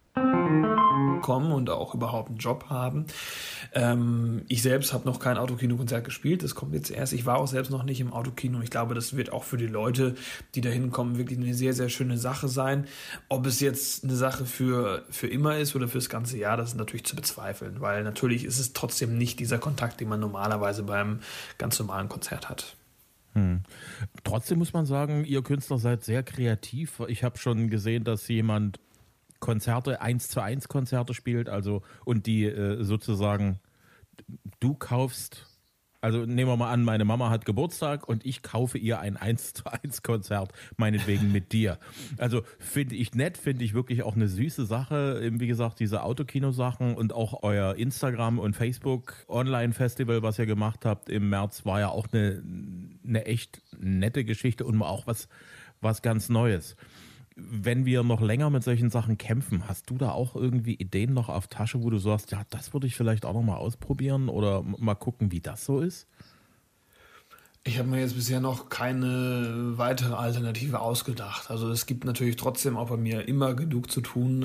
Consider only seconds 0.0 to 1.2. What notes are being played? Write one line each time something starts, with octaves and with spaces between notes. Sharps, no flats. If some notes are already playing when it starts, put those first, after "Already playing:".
C4
F3
D#3
A3
C6
C#3
F3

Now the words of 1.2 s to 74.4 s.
kommen und auch überhaupt einen Job haben. Ähm, ich selbst habe noch kein Autokino-Konzert gespielt. Das kommt jetzt erst. Ich war auch selbst noch nicht im Autokino. Ich glaube, das wird auch für die Leute, die da hinkommen, wirklich eine sehr, sehr schöne Sache sein. Ob es jetzt eine Sache für, für immer ist oder fürs ganze Jahr, das ist natürlich zu bezweifeln, weil natürlich natürlich ist es trotzdem nicht dieser Kontakt, den man normalerweise beim ganz normalen Konzert hat. Hm. trotzdem muss man sagen, ihr Künstler seid sehr kreativ. Ich habe schon gesehen, dass jemand Konzerte, eins zu eins Konzerte spielt, also und die äh, sozusagen du kaufst also nehmen wir mal an, meine Mama hat Geburtstag und ich kaufe ihr ein 1 zu 1 Konzert, meinetwegen mit dir. Also finde ich nett, finde ich wirklich auch eine süße Sache. Wie gesagt, diese Autokino-Sachen und auch euer Instagram und Facebook Online-Festival, was ihr gemacht habt im März, war ja auch eine, eine echt nette Geschichte und auch was, was ganz Neues wenn wir noch länger mit solchen Sachen kämpfen, hast du da auch irgendwie Ideen noch auf Tasche, wo du sagst, ja, das würde ich vielleicht auch noch mal ausprobieren oder mal gucken, wie das so ist? Ich habe mir jetzt bisher noch keine weitere Alternative ausgedacht. Also es gibt natürlich trotzdem auch bei mir immer genug zu tun.